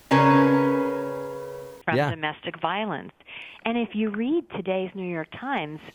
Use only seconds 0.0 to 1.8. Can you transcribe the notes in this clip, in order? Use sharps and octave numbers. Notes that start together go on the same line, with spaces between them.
C#3 C#4 A#4 B4